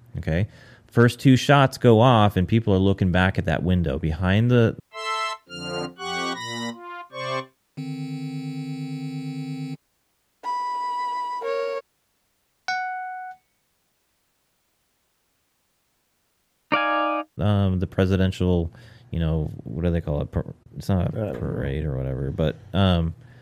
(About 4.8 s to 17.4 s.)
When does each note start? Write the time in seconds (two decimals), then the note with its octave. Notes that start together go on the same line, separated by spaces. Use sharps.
4.93 A4 E5 C6 E6
5.49 F2 D3 F3 F6
5.98 F2 G4 F#5 C#6 F#6
6.34 A#2 B5 A#6
6.73 F4
7.12 C3 C5 D5 C#6
7.77 D3 D#3 C4
10.44 B5
11.41 A#4 C#5
12.68 F#5
16.72 D#4 D5 F5 G#5